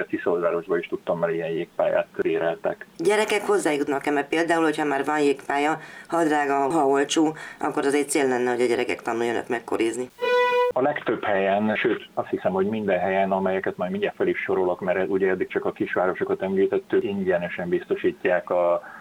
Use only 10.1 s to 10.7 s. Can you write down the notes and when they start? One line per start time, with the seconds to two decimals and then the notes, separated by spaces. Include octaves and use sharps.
10.22 B4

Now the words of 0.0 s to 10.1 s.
Tiszolvárosban is tudtam, mert ilyen jégpályát béreltek. Gyerekek hozzájutnak-e, mert például, hogyha már van jégpálya, ha drága, ha olcsó, akkor az egy cél lenne, hogy a gyerekek tanuljanak megkorizni.